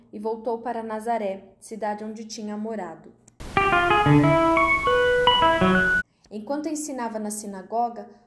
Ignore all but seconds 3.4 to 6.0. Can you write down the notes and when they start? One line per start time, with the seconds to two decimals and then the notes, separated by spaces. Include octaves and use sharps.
3.57 G4
3.72 F4
3.90 G#4
4.06 D3
4.24 E4
4.57 C#6
4.87 B4
5.27 B5
5.42 E4
5.61 F#3
5.75 F#6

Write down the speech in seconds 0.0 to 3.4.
e voltou para Nazaré, cidade onde tinha morado.